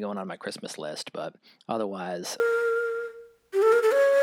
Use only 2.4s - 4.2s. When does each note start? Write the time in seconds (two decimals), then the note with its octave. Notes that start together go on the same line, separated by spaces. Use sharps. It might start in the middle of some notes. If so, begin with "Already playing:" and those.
Already playing: A#4
3.53 G4
3.62 A4
3.72 A#4
3.83 A4
3.93 C#5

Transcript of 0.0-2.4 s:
going on my Christmas list. But otherwise,